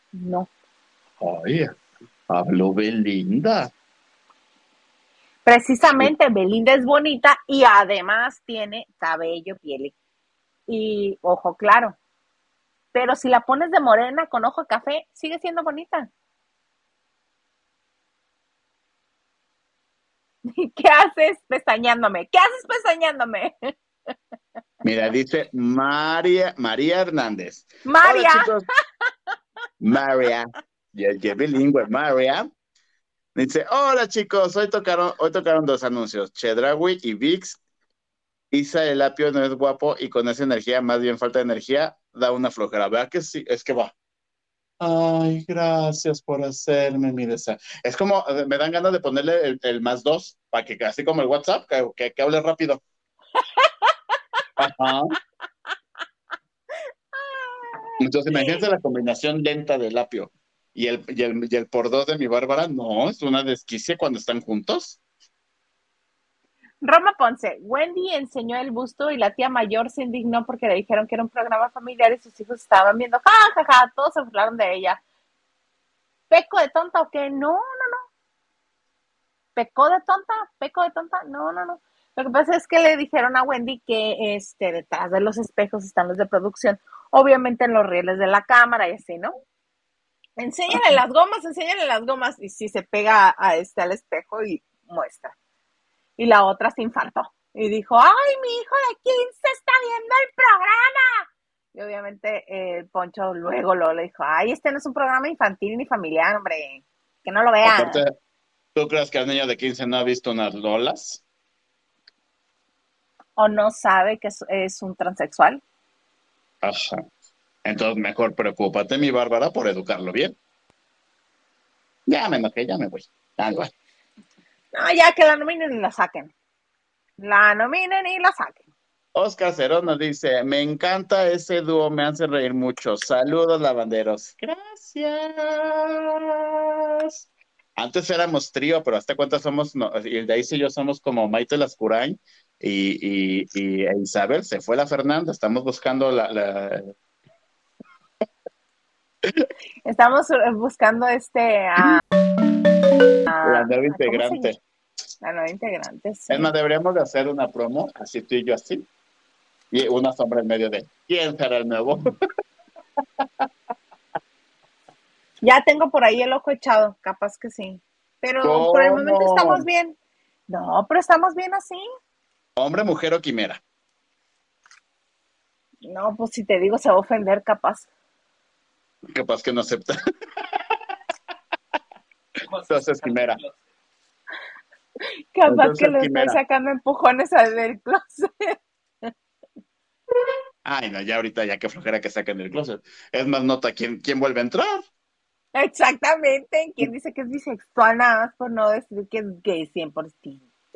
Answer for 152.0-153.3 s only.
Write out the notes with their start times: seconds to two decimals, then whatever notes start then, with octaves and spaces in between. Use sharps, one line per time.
152.12 F#3 D5
152.38 A3 D4
152.64 F#3 D5
152.83 C#5
152.92 C#4
153.00 B4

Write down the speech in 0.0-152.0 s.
No. Ay, habló Belinda. Precisamente Belinda es bonita y además tiene cabello, piel y- ojo claro. Pero si la pones de morena con ojo café, sigue siendo bonita. ¿Qué haces pestañándome? ¿Qué haces pestañándome? Mira, dice María, María Hernández. María, Hola. María. Y el que bilingüe, María. Dice, hola chicos, hoy tocaron, hoy tocaron dos anuncios, Chedraui y VIX. Isa el apio no es guapo y con esa energía, más bien falta de energía, da una flojera. ¿Verdad que sí? Es que va. Ay, gracias por hacerme mi deseo. Es como, me dan ganas de ponerle el, el más dos, para que así como el WhatsApp, que, que, que hable rápido. Ajá. Entonces, imagínense la combinación lenta del apio y el, y el, y el por dos de mi Bárbara. No, es una desquicia cuando están juntos. Roma Ponce, Wendy enseñó el busto y la tía mayor se indignó porque le dijeron que era un programa familiar y sus hijos estaban viendo, ja, ja, ja, todos se burlaron de ella. ¿Peco de tonta o qué? No, no, no. ¿Pecó de tonta? ¿Peco de tonta? No, no, no. Lo que pasa es que le dijeron a Wendy que este, detrás de los espejos están los de producción, obviamente en los rieles de la cámara y así, ¿no? Enséñale las gomas, enséñale las gomas y si se pega a este al espejo y muestra y la otra se infartó y dijo, ay, mi hijo de 15 está viendo el programa. Y obviamente eh, Poncho luego lo le dijo, ay, este no es un programa infantil ni familiar, hombre, que no lo vea. Aparte, ¿tú crees que el niño de 15 no ha visto unas lolas? O no sabe que es, es un transexual. Ajá. Entonces, mejor preocúpate, mi Bárbara, por educarlo bien. Ya me enojé, ya me voy. Ya, igual. No, ya que la nominen y la saquen. La nominen y la saquen. Oscar Cerón nos dice, me encanta ese dúo, me hace reír mucho. Saludos, lavanderos. Gracias. Antes éramos trío, pero hasta cuántas somos, no, y de ahí sí yo somos como Maite Lascurain y, y, y Isabel, se fue la Fernanda, estamos buscando la, la- Estamos eh, buscando este a,